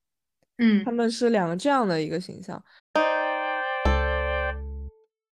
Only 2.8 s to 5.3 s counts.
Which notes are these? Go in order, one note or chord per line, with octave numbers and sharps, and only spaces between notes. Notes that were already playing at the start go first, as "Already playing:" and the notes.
D#4 C5 D5 G5
C#2 A4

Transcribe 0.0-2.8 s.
嗯，他们是两个这样的一个形象。